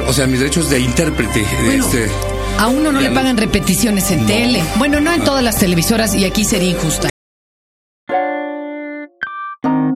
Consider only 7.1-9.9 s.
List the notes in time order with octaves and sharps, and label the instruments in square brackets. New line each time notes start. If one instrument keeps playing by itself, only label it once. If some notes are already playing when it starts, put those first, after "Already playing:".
[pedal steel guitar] D4 [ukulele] F4 C#5 F#5
[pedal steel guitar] D6 G6
[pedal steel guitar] D#3 [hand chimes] C4 [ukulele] D4 D#5 A#5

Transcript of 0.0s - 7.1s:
O sea, mis derechos de intérprete. Bueno, este, a uno no le pagan repeticiones en no. tele. Bueno, no en todas las televisoras y aquí sería injusta.